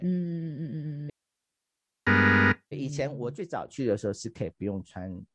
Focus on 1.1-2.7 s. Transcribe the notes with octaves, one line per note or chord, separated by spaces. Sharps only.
G2 G#3 B3 A#4